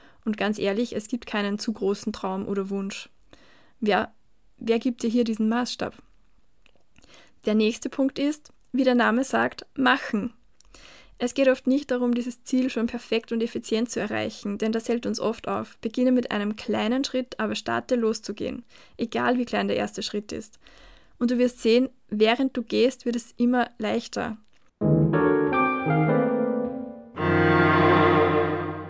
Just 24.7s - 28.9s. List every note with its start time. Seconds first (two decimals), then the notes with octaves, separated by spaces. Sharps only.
24.81 D#2 D3 E3 G#3
25.13 D4 F#4 A4 A#4 C#5 D5
25.51 C4 G5 D6
25.86 D#3 G#4 F5
26.07 A3 A#3 C4 B4 D5
27.17 F#2 D#3 F3